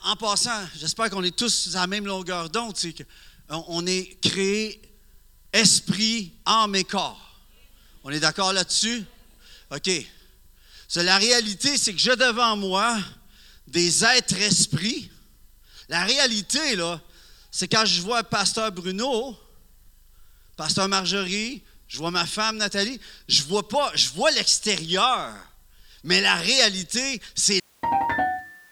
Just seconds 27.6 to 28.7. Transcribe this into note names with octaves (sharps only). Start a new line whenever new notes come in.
A#5
G5
A#5
A6
F#5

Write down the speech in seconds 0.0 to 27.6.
en passant, j'espère qu'on est tous à la même longueur d'onde, c'est qu'on est créé esprit, âme et corps. On est d'accord là-dessus? OK. la réalité, c'est que j'ai devant moi des êtres esprits. La réalité, là, c'est quand je vois Pasteur Bruno, Pasteur Marjorie, je vois ma femme Nathalie, je vois pas, je vois l'extérieur. Mais la réalité, c'est